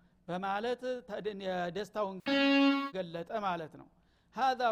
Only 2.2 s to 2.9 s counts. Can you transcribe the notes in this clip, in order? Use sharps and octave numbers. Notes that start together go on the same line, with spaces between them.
C#4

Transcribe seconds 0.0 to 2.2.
በማለት ደስታውን